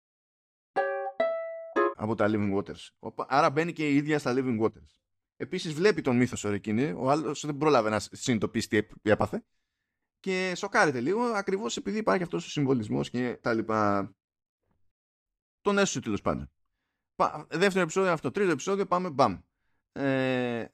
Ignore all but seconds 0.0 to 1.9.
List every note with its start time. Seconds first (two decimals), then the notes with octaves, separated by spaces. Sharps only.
0.76 G4 C#5 G5
1.20 E5
1.76 E4 F4 G#4 C#5